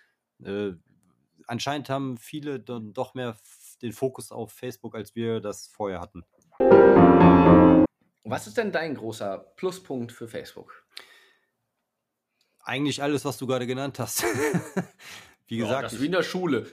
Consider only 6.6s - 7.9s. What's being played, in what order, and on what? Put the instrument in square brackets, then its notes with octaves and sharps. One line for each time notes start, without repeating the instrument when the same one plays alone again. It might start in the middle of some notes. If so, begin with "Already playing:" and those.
Already playing: [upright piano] C4 [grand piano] F4 G4 G#4 A#4
[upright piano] G3 [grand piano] G4 A#4
[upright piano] F2 [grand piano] C#4 F4
[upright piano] F2 [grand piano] C#4 F4
[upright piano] F2 [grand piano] C4 D#4